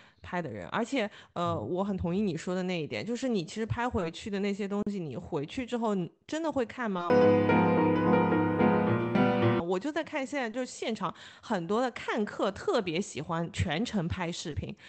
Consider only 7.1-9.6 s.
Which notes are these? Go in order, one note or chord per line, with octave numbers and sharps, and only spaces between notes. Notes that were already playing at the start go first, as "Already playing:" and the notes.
Already playing: G#2 F3 G#3 B3 B4
G#2 B4
F3 G#3 B3 A#4
G#2 A#4
B4
F3 G#3 B3
A#4
G#2 A#4
F3 G#3 B3 A#4
A#2
G3 B3
A#2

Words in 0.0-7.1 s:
拍的人，而且呃，我很同意你说的那一点，就是你其实拍回去的那些东西，你回去之后你真的会看吗？